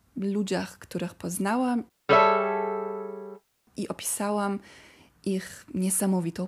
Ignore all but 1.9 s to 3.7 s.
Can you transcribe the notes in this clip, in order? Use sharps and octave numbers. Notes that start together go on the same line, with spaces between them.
G3 G#4 A4 C#5 D5 E5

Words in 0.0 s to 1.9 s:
ludziach, których poznałam